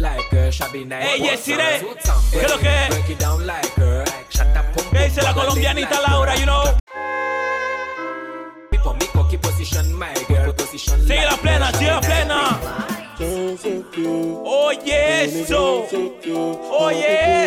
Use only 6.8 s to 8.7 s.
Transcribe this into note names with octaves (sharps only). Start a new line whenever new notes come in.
D#2 C5 G#5
C3 D#4 E4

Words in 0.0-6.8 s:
like her. Shabby night. Ey, What's Yesiré, up? Suits and ¿qué lo break- que es? Break it down like her. Shut up, pum, ¿Qué dice la bubbling colombianita like Laura, you know? Clap